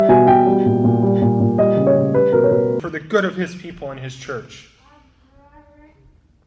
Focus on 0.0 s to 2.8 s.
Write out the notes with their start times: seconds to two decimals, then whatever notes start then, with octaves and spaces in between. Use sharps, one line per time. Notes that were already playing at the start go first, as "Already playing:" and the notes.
Already playing: G3 E5
0.09 B2 G#5
0.27 B2 G5
0.46 G3
0.66 A#2
0.84 A#2
1.03 G3
1.22 A#2
1.40 A#2
1.58 G3 D#5
1.77 C#3
1.87 C#5
1.95 C#3
2.14 G3 B4
2.32 B2 A#4
2.44 C#5
2.51 B2 B4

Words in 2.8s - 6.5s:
for the good of his people and his church.